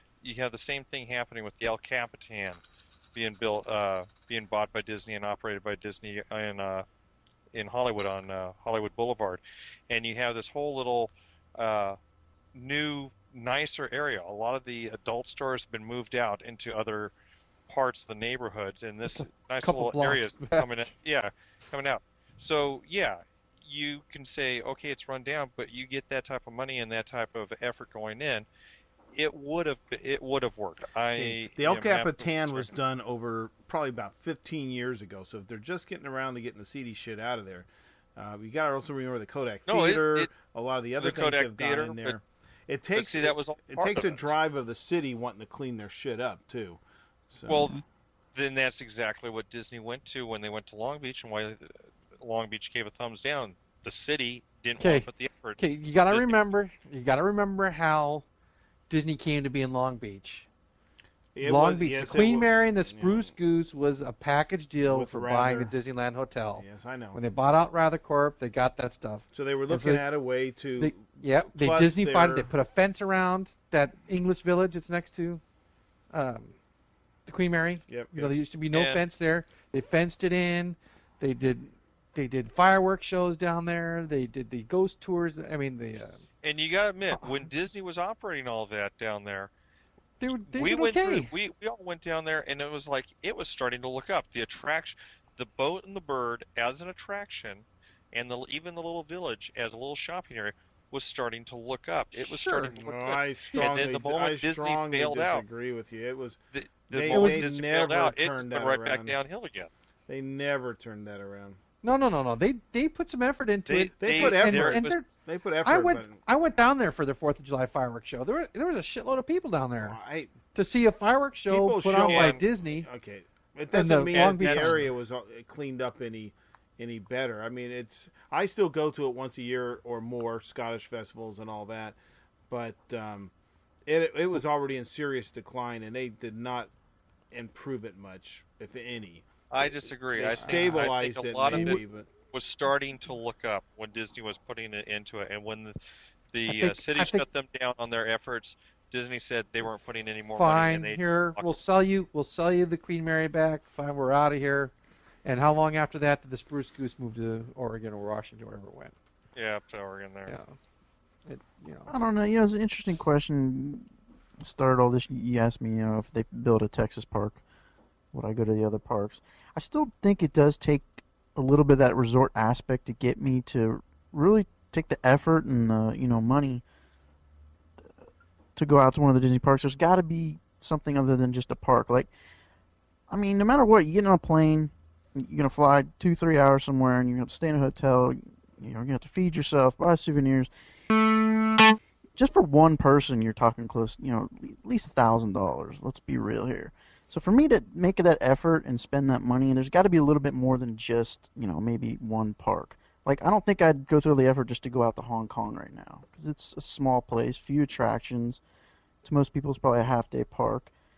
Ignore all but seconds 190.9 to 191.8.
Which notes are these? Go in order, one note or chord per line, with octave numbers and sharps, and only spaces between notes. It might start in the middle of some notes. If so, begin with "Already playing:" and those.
Already playing: A3
A3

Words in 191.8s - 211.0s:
just for one person, you're talking close, you know, at least a thousand dollars. Let's be real here. So for me to make that effort and spend that money, there's got to be a little bit more than just, you know, maybe one park. Like I don't think I'd go through the effort just to go out to Hong Kong right now because it's a small place, few attractions. To most people, it's probably a half day park.